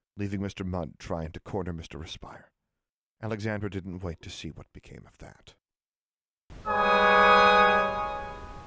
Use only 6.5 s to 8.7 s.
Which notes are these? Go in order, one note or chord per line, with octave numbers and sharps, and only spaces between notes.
G3 G#3 B4 C#5 G#5 D#6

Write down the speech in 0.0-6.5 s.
leaving Mr. Mudd trying to corner Mr. Respire. Alexandra didn't wait to see what became of that.